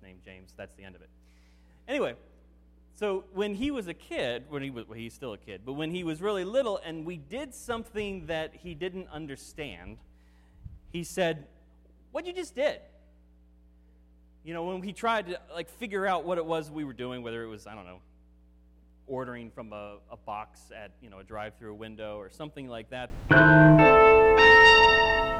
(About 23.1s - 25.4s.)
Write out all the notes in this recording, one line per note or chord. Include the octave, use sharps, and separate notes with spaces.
D#3 E4 A4 C5 F#6 G6
C4 A4 D5 A5
A#5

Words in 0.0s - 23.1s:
named James. That's the end of it. Anyway, so when he was a kid, when he was, well, he's still a kid, but when he was really little and we did something that he didn't understand, he said, What you just did? You know, when he tried to like figure out what it was we were doing, whether it was, I don't know, ordering from a, a box at you know a drive-through window or something like that